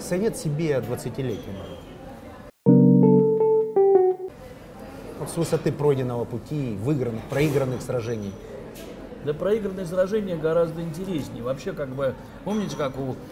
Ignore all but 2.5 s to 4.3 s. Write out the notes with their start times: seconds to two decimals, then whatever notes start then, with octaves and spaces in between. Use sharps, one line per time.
2.66 C#3 F#3 B3 D4 A#4
3.03 A4
3.40 A4
3.76 G4
3.95 F#4